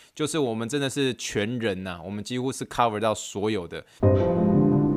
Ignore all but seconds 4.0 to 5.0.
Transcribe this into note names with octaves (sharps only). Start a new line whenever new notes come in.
G2 C5 D#5
F3
G#3
D3
D3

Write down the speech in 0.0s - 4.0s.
就是我们真的。是全人呐、我们几乎是 cover 到所有的。